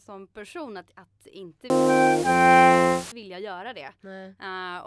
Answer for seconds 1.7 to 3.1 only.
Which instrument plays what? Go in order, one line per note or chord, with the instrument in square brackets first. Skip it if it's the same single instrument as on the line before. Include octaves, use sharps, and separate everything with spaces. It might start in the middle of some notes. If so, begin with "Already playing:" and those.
Already playing: [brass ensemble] D#3 C4 F4
G5
F2 F3 C4 G5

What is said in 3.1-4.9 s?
vilja göra det. Uh,